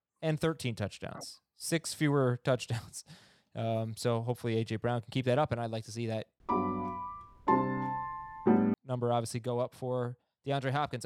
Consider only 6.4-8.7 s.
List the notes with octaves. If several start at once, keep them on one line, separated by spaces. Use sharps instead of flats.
G2 F#3 B3 D4 B5 D6
C3 G3 D4 A5 C6
A2 G3 B3 D4